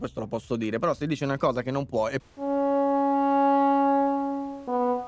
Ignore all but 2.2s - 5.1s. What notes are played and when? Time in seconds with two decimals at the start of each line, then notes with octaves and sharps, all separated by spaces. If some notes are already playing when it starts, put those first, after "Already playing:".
2.39 C#4
4.68 B3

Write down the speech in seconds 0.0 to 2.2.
questo lo posso dire, però se dice una cosa che non può e